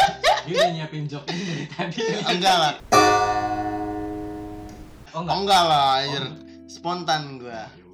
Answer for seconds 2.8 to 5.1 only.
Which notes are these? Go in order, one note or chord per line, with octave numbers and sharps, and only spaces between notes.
G#2 F#4 D6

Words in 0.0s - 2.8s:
Dia udah nyiapin joke ini dari tadi. enggak lah.